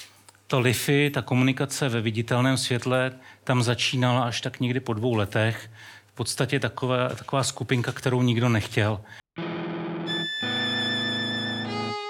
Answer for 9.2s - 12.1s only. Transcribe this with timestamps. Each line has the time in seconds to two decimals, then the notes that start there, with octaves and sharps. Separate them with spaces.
9.38 E3 F3 G#3
10.07 A6
10.43 A2 B3
11.67 G#4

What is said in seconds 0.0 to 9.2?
to LiFi, ta komunikace ve viditelném světle, tam začínala až tak někdy po dvou letech. V podstatě taková, taková skupinka, kterou nikdo nechtěl,